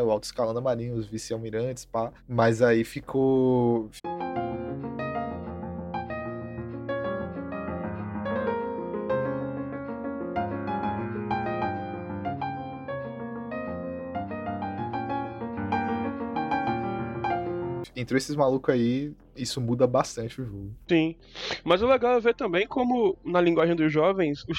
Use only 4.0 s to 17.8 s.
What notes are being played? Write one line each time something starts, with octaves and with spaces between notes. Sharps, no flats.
F3 G#5
C4 G5
A#2 F5
A#2
C#3
A#3
C#3 D#5
A#3 F5
F2
F2
F2
F2
A#2 G5
A#2 D#5
A#2
A#2
A#2
C#4
C#4 C#5
G3 C#5
F2
C#4
G3 D#5
F2
G#2
G#2
G#2
C#5
A#3 C5
G#3 A#4
C4
F3
G#3
C3 C5
C#4
C#4
C#4
C#4
A#3
C#4
F3
G#2 F5
C#4
G3 G#5
G#2 G#5
A#2
G#3
A#2 G5
F3 D#5
G2 G5
F3
F3
G2
C#3 F5
C#3 G5
C4
C4
C3 C#5
A#3
A#3
A#3
C4 D#5
F2
C4
C4
G2 F5
A#3 D#5
G2 F5
G2 G5
A#2 G#5
C#4 G5
C#4 G#5
C#4
A#3
G2
A#3 G5
A#3
C#4
A#3
D#3 G5
C#4 G5
A#2 G5
G3
A#2
A#2
G5
F3 F5
F3
C3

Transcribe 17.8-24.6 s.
Entrou esses malucos aí, isso muda bastante o jogo. Sim. Mas o legal é ver também como, na linguagem dos jovens,